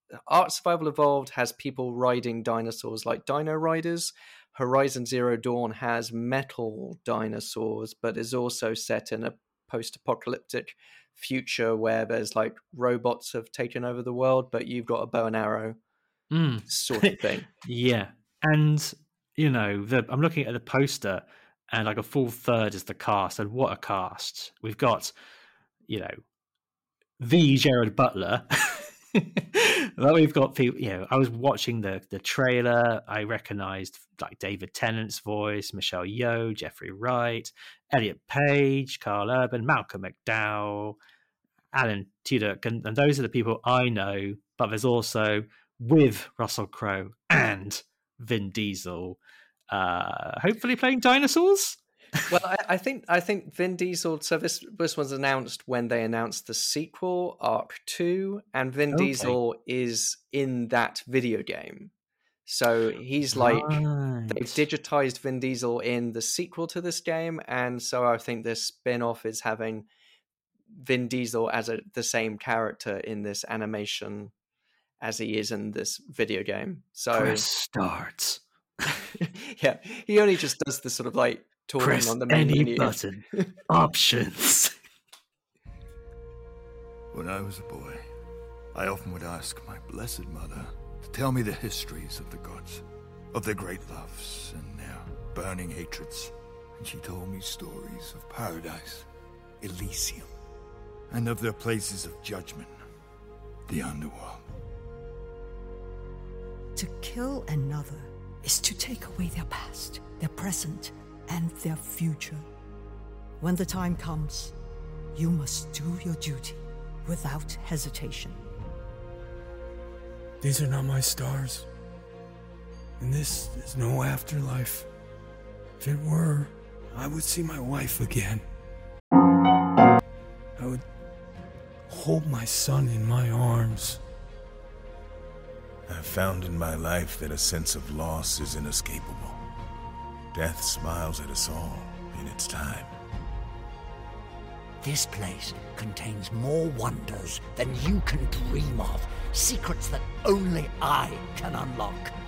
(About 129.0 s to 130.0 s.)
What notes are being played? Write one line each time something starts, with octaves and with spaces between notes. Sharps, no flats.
F#2 F3 B3
F#5
A#2 F#3 B3 F5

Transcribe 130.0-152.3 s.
I would hold my son in my arms. I've found in my life that a sense of loss is inescapable. Death smiles at us all in its time. This place contains more wonders than you can dream of. Secrets that only I can unlock.